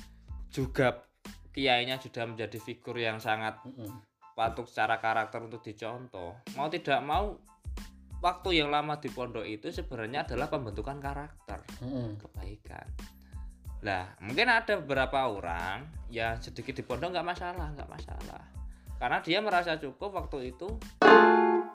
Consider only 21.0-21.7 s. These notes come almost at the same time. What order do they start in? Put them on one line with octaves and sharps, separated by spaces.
F#4 G#4 F4 A3